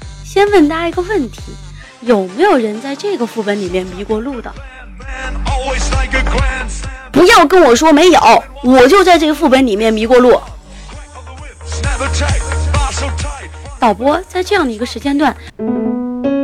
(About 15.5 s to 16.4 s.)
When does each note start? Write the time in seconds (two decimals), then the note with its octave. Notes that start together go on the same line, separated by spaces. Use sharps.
15.59 A3
15.67 B3
15.75 A3
15.85 B3
16.24 C#4